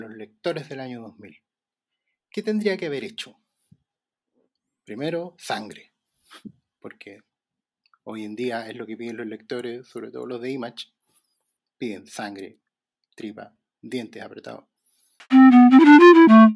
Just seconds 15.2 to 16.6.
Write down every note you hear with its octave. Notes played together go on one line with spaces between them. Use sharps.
C4
B3
C4
E4
D4
F4
E4
A3